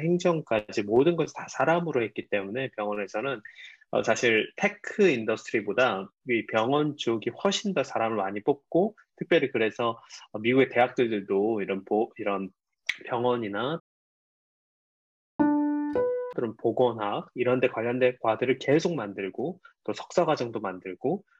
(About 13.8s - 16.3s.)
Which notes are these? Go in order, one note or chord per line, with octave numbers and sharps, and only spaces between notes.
D4
B4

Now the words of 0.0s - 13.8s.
행정까지 모든 것을 다 사람으로 했기 때문에 병원에서는 어, 사실 tech industry보다 이 병원 쪽이 훨씬 더 사람을 많이 뽑고 특별히 그래서 미국의 대학들도 이런 보, 이런 병원이나